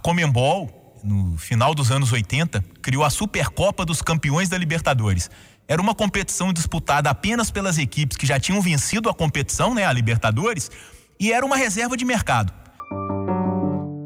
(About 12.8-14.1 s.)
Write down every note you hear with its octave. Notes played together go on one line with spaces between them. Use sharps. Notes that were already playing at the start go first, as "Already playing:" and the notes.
Already playing: D6
G2
G2
F#3
G2
D3